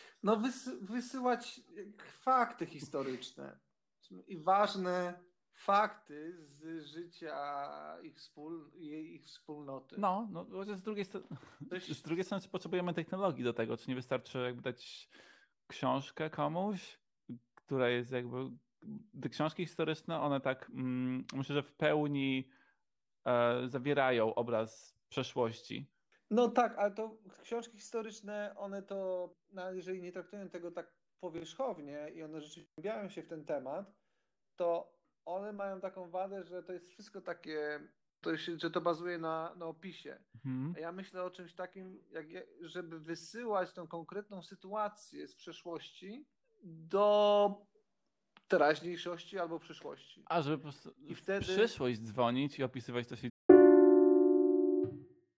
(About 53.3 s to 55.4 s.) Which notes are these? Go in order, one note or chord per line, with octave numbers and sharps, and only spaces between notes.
D4 F4 F#4